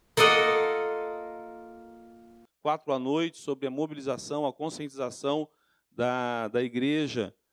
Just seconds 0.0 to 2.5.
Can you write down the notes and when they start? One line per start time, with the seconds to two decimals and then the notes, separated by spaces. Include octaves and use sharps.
0.17 A#3 F4 A4 D#5 F#5